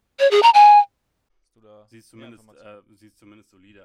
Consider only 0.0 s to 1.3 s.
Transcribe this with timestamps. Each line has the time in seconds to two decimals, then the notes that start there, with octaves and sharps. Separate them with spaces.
0.20 C#5
0.31 G#4
0.43 A#5
0.54 G#5